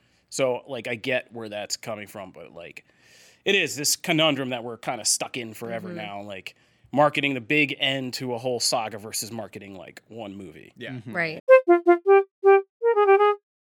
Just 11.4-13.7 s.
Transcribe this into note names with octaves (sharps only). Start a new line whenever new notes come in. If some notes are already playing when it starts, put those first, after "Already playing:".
C5
F4
F4
G4
G4
A#4
G#4
G4
G#4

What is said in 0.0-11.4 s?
So like I get where that's coming from, but like it is this conundrum that we're kind of stuck in forever Mm-hmm. now, like marketing the big end to a whole saga versus marketing like one movie. Yeah. Right.